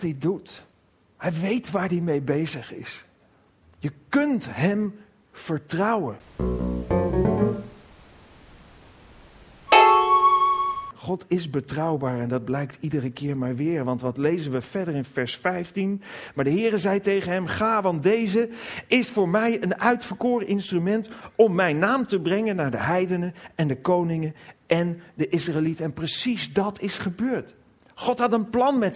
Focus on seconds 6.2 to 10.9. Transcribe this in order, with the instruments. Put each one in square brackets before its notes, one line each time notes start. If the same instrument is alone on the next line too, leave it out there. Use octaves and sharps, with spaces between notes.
[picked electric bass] B1
B1
F#2 F3
C2 F#3
G#2 D3 F#3 A3
A#2 G3 G#3
[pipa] F#4 G#4 A4 [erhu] C#6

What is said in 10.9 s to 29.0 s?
God is betrouwbaar en dat blijkt iedere keer maar weer. Want wat lezen we verder in vers 15? Maar de Heere zei tegen hem: Ga, want deze is voor mij een uitverkoren instrument om mijn naam te brengen naar de heidenen en de koningen en de Israëlieten. En precies dat is gebeurd. God had een plan met